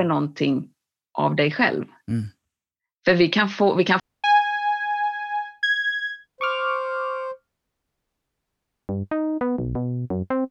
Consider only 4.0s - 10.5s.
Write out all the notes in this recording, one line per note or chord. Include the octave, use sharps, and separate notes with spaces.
G#5
G#6
C5 C#6 D6 F6
G2
D#4
B3
B1
B2
F#2
C4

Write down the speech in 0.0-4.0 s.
någonting av dig själv. Mm. För vi kan, få, vi kan